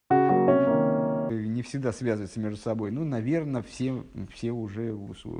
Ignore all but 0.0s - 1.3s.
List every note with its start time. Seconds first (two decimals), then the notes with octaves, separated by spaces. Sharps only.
0.10 C#3 F#4
0.29 F#3 A#3 F#4
0.48 C3 C#4
0.67 D#3 A#3